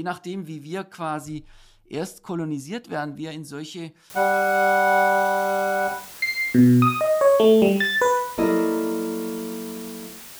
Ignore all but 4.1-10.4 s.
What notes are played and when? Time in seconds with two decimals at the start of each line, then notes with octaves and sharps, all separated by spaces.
4.16 G3 F#5
6.22 C7
6.54 B2
6.82 D#6
7.01 D#5
7.21 C#5
7.40 A3
7.62 G3
7.80 A6
8.01 B4
8.38 F#3 G3 A#3 E4 A4 D#5